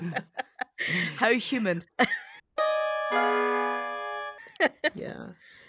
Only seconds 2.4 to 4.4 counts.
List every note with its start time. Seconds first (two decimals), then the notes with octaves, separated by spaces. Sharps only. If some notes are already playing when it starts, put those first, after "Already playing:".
2.58 D5 D#5 G#5
3.12 B3 G#4 F5